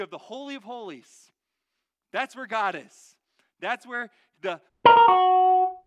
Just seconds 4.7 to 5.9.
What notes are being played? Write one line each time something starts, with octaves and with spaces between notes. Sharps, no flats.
A#4
A#4
F#4